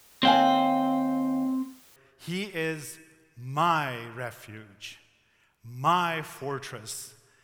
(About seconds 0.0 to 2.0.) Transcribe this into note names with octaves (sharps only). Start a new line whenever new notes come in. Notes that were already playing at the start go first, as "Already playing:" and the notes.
D#2 C4 F5 G5 G#5